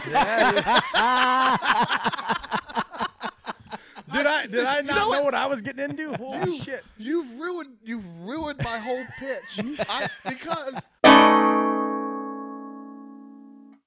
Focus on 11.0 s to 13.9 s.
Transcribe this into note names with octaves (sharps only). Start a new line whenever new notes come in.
A3 C#4 D#4 B4 D5 D#5